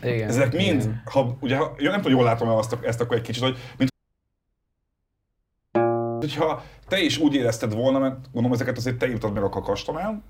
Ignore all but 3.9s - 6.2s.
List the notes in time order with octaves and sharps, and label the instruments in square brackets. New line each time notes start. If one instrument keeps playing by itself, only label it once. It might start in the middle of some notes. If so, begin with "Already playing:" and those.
[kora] A#2